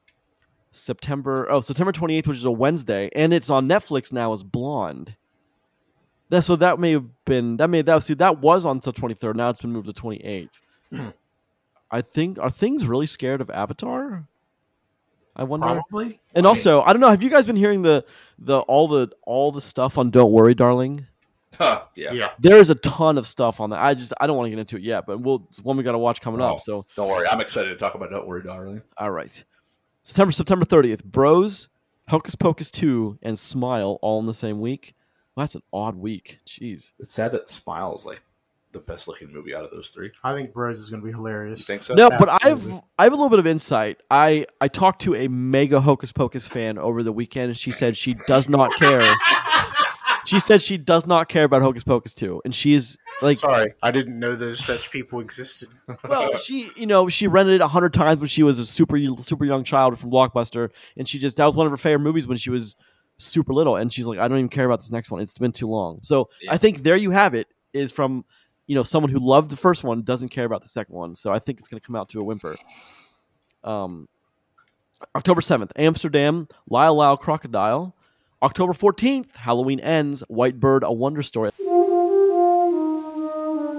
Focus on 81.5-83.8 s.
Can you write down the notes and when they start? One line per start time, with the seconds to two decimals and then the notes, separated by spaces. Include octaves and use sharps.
81.59 G4
81.64 F4
81.79 G4
81.86 F4
82.06 G4
82.28 F4
82.71 D#4
83.13 D#4
83.55 D4